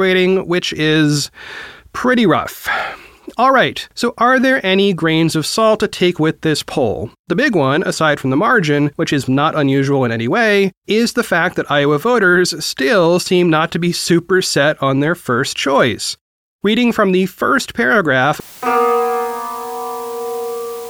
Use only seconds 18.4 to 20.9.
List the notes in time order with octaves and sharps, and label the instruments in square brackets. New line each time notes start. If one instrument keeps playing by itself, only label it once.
[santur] A#3 B3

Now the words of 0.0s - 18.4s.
rating, which is pretty rough. All right, so are there any grains of salt to take with this poll? The big one, aside from the margin, which is not unusual in any way, is the fact that Iowa voters still seem not to be super set on their first choice. Reading from the first paragraph